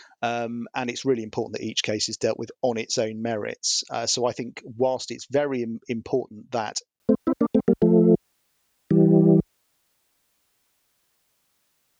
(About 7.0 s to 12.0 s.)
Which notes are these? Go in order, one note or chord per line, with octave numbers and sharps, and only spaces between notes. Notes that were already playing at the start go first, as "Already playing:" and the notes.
A3 C4
C4 E4
A#3 D4
A3 C4
G3 A#3
F3 A3
E3 G3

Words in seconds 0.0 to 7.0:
Um, and it's really important that each case is dealt with on its own merits. Uh, so i think whilst it's very important that